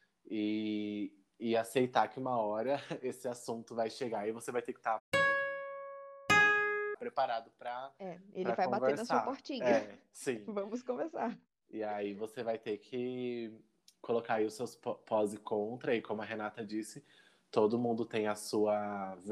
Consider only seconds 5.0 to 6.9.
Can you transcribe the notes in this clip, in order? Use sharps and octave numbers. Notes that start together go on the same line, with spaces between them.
C#5
G#4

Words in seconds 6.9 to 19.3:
preparado para É, ele vai bater na sua conversar. portinha. É, sim. Vamos conversar. E aí você vai ter que colocar aí os seus pó- pós e contra, e como a Renata disse, todo mundo tem a sua